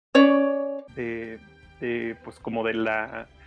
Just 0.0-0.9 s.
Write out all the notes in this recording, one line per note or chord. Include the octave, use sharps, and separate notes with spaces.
C#4 C#5 D5